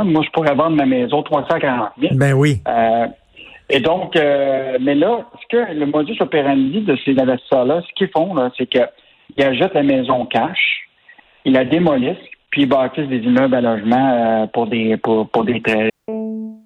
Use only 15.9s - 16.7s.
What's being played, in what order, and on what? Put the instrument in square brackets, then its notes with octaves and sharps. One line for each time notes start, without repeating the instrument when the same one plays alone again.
[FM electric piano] A3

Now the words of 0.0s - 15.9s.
Moi, je pourrais vendre ma maison 340 000. Ben oui. Euh, et donc, mais là, ce que le modus operandi de ces investisseurs-là, ce qu'ils font, là, c'est qu'ils achètent la maison cash, ils la démolissent, puis ils bâtissent des immeubles à logement euh, pour des, pour, pour des,